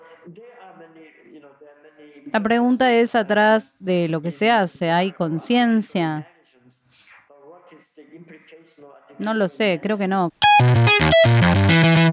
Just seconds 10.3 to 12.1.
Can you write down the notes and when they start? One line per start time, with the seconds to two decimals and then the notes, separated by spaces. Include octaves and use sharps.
10.44 G#5
10.60 B2
10.75 A#2
10.87 G#4
11.01 D#2
11.12 E5
11.25 A#2
11.42 F2
11.55 G2
11.69 E3
11.83 E3
11.96 E3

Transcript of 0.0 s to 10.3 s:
La pregunta es atrás de lo que se hace, ¿hay conciencia? No lo sé, creo que no.